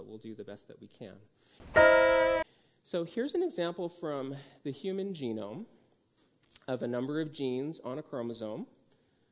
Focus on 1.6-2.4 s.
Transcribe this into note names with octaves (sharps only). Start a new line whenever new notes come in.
E4 C5 D#5 A#5 F6 A#6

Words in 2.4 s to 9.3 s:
So here's an example from the human genome of a number of genes on a chromosome.